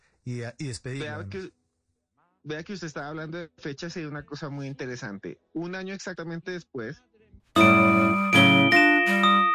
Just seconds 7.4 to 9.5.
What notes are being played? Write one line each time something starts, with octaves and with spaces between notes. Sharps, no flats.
F#2 A2 G3 E4 D#6 D7
A2 C#3 F#3 C#4 D7 G7
D4 F4 A#6 E7
G3
D#6